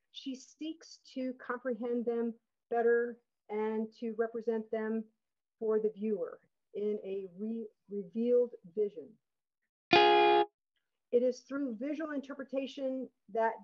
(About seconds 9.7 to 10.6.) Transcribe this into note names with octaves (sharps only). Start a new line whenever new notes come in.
F4 G#4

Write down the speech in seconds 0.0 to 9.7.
she seeks to comprehend them better and to represent them for the viewer in a re revealed vision.